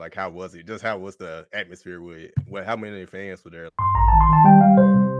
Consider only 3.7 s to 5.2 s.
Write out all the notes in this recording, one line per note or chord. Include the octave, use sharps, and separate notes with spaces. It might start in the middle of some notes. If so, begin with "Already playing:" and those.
G2 C6
A1 A#5
A5
D#3
C6
D#3 A5
G3 G5
G3 F5
C3 C5
C3